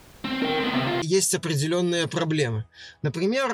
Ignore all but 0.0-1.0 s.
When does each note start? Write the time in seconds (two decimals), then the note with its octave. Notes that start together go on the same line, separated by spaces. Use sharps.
0.25 C4
0.42 A#4 G5
0.60 B3 C4
0.73 C3
0.87 F4